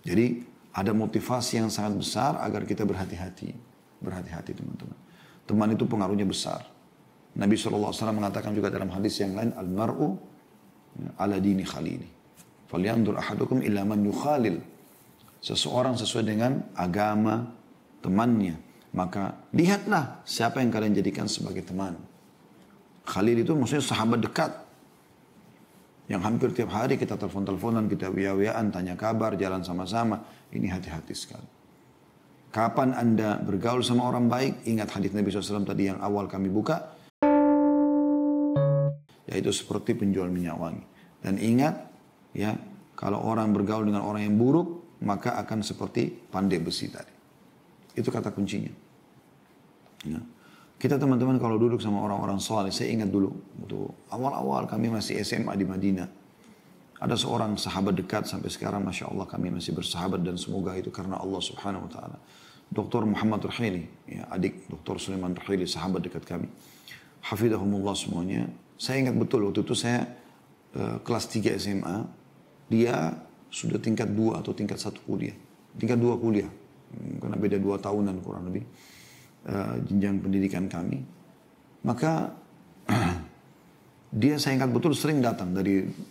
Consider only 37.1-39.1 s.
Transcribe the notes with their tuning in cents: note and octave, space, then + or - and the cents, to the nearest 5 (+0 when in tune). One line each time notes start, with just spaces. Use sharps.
D4 -5 C5 +0
D3 -5 C#5 +0